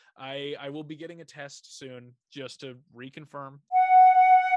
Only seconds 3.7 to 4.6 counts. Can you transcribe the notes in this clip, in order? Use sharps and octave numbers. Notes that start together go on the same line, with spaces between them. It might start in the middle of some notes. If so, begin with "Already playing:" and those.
F#5